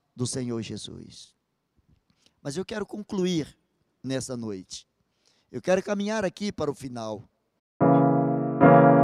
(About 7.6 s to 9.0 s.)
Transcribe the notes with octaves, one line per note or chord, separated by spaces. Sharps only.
C#3 E3 A#3
C#3 E3 A#3 C#4